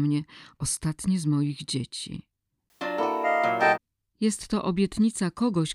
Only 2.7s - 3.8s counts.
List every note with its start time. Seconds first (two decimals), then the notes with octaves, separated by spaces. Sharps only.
2.81 F#3 D4 F4
2.98 A#3 E4 F#4 A4 D5
3.24 D#5 F5
3.43 A#2 F#3
3.61 A2 F#3 F#4 A4 D#5 G5 A5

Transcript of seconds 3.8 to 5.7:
Jest to obietnica kogoś,